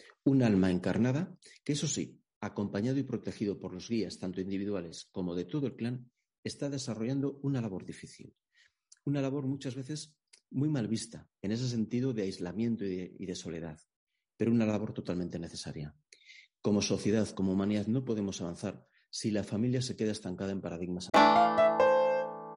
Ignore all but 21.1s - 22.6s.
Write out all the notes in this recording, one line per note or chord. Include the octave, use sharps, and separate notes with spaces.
E3 A3 D4 E5
F5
E5
C5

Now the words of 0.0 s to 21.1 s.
un alma encarnada que, eso sí, acompañado y protegido por los guías tanto individuales como de todo el clan, está desarrollando una labor difícil. Una labor muchas veces muy mal vista, en ese sentido de aislamiento y de, soledad, pero una labor totalmente necesaria. Como sociedad, como humanidad, no podemos avanzar si la familia se queda estancada en paradigmas